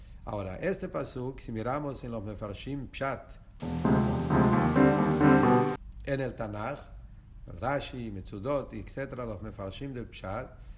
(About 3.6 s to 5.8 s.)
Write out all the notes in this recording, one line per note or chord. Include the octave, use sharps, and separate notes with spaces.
E1
D2 C3 F3 G#3
E1
D2 C3 F3 G#3
D#2
D3 G3 C4
D#2
D3 G3 C4
B2